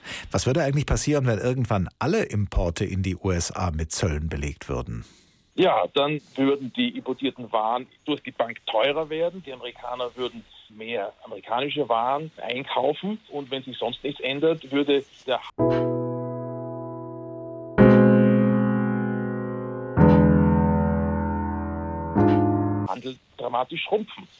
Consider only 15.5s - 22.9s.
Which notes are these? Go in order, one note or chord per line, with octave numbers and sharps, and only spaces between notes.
B2 B3 E4 G#4
B2 G#3 C4
E2 D3 G#3 B3
G#2 G#3 D4 F4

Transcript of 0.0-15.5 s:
Was würde eigentlich passieren, wenn irgendwann alle Importe in die USA mit Zöllen belegt würden? Ja, dann würden die importierten Waren durch die Bank teurer werden. Die Amerikaner würden mehr amerikanische Waren einkaufen und wenn sich sonst nichts ändert, würde der